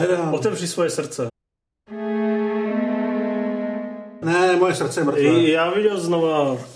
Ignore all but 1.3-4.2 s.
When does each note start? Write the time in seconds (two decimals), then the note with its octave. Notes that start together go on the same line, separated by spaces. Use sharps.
1.91 A3 G#4
2.71 G#3 B3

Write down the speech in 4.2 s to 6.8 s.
Ne, moje srdce je mrtvé. Já viděl znova